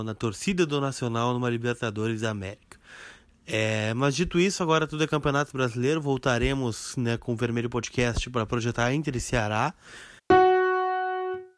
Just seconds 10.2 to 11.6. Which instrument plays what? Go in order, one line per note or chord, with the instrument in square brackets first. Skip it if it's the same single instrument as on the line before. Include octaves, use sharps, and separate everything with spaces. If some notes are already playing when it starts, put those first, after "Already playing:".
[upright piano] F#4